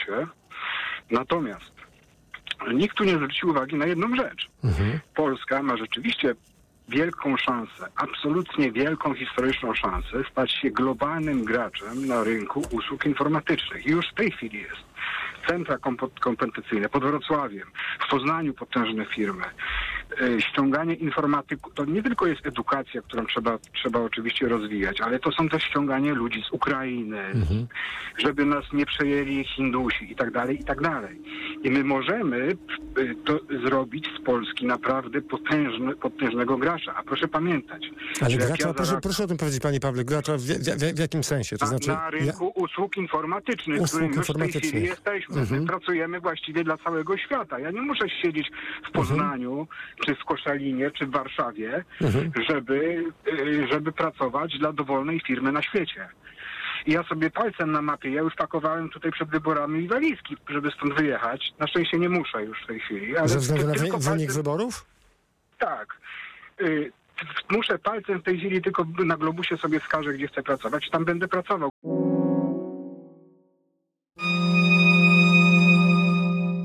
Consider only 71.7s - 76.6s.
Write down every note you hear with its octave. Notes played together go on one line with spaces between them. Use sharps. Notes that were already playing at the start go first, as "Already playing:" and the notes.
E3 F#3 C4 C#4
F3 G3 D#6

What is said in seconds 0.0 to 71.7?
się. Natomiast nikt tu nie zwrócił uwagi na jedną rzecz. Polska ma rzeczywiście wielką szansę, absolutnie wielką historyczną szansę stać się globalnym graczem na rynku usług informatycznych. Już w tej chwili jest. Centra kompetencyjne pod Wrocławiem, w Poznaniu potężne firmy. E, ściąganie informatyków, to nie tylko jest edukacja, którą trzeba, trzeba oczywiście rozwijać, ale to są też ściąganie ludzi z Ukrainy, żeby nas nie przejęli Hindusi i tak dalej, i tak dalej. I my możemy y, to zrobić z Polski naprawdę potężny, potężnego gracza. A proszę pamiętać, Ale gracza, ja proszę, proszę o tym powiedzieć, panie Pawle, gracza w, w, w, jakim sensie? To na, znaczy, na rynku usług informatycznych, Usług którym już w tej informatycznych. chwili jesteśmy. Mhm. My pracujemy właściwie dla całego świata. Ja nie muszę siedzieć w Poznaniu, czy w Koszalinie, czy w Warszawie, Mhm. żeby, y, żeby pracować dla dowolnej firmy na świecie. I ja sobie palcem na mapie, ja już pakowałem tutaj przed wyborami walizki, żeby stąd wyjechać. Na szczęście nie muszę już w tej chwili. Ale ze względu na wynik wyborów? tak. Y, Muszę palcem w tej chwili tylko na globusie sobie wskażę, gdzie chcę pracować. Tam będę pracował,